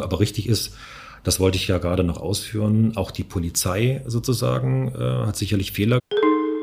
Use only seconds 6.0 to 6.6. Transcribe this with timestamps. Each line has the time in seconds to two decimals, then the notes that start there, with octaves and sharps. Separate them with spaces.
6.11 G#4
6.17 A4
6.23 D#4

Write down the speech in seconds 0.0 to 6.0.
Aber richtig ist, das wollte ich ja gerade noch ausführen, auch die Polizei sozusagen äh, hat sicherlich Fehler